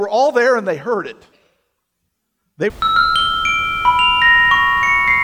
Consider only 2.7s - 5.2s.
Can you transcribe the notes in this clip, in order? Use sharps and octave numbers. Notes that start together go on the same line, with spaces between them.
E6
F6
G7
D7
B5
F7
A#6
C#6
C#7
C7